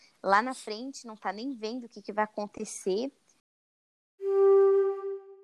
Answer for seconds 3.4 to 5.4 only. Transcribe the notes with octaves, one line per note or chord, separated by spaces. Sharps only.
G4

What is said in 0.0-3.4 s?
lá na frente não tá nem vendo o que, que vai acontecer.